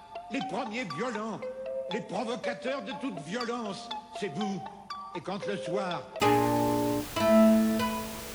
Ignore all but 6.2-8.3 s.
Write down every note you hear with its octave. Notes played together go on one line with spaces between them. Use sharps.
A#2 D4 G#4
A3 E4
B4